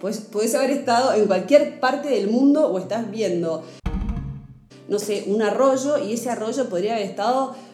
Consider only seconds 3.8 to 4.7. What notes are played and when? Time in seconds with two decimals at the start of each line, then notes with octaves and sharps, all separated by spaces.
3.86 D#3
3.93 F#3
4.01 A3
4.09 A#3
4.16 C#3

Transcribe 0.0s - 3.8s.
Puedes, puedes haber estado en cualquier parte del mundo o estás viendo,